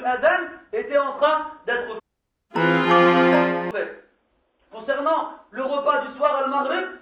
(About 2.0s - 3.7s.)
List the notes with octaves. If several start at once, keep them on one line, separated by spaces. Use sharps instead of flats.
E3 C4 F4 G#4 A#5
F3 G#5 A5 D6
D5 A#5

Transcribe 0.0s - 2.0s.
l'adhan était en train d'être